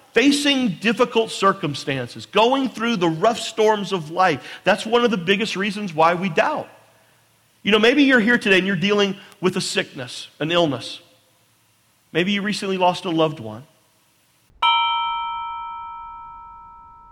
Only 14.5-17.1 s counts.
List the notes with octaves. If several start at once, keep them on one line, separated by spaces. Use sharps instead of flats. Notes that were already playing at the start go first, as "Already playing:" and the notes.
A#5 B5 E6 D7 G7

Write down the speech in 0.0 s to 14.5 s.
facing difficult circumstances, going through the rough storms of life. That's one of the biggest reasons why we doubt. You know, maybe you're here today and you're dealing with a sickness, an illness. Maybe you recently lost a loved one.